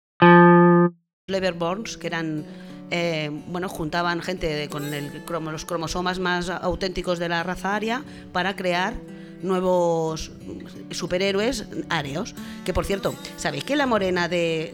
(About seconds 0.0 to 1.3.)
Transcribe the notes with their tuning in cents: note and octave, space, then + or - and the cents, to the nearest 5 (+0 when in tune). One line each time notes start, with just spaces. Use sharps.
F3 -5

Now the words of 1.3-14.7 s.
Leverborns, que eran, eh, bueno, juntaban gente con el cromo- los cromosomas más auténticos de la raza aria para crear nuevos superhéroes áreos. Que por cierto, ¿sabéis que la morena de.